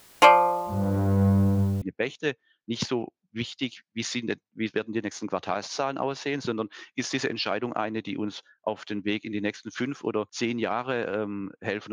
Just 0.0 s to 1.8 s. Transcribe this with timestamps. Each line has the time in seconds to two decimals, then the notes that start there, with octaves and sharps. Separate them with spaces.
0.22 F3 C5 D5
0.70 G2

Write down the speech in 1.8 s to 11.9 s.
eine Bechte nicht so wichtig, wie, sind, wie werden die nächsten Quartalszahlen aussehen, sondern ist diese Entscheidung eine, die uns auf den Weg in die nächsten fünf oder zehn Jahre ähm, helfen